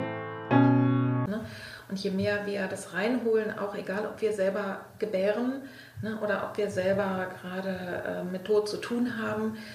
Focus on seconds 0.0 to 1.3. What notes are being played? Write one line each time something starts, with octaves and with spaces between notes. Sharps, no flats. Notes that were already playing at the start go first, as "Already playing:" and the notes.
Already playing: A2 E3 C4
B2 C#4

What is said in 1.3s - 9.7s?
Ne? Und je mehr wir das reinholen, auch egal ob wir selber gebären, ne, oder ob wir selber gerade äh, mit Tod zu tun haben,